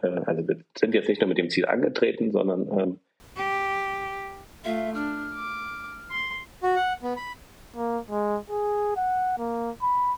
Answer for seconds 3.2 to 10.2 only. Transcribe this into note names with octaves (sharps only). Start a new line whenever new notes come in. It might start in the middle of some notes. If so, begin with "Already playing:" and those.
G4
A3 F4 E5
D4 F6
D6
C6
F#4
F#5
B3
B5
A#3
G#3
G#4
F#5
A#3
B5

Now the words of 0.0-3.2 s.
Äh, also wir sind jetzt nicht nur mit dem Ziel angetreten, sondern ähm,